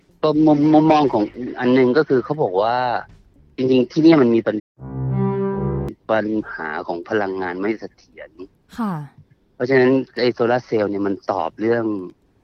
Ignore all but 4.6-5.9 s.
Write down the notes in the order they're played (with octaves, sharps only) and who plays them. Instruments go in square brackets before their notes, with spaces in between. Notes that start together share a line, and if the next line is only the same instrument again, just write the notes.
[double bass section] C2
G3
C#2